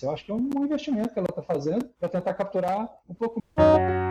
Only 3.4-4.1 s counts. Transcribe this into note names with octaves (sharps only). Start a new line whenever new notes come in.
F#2 D#4
F#4
F#4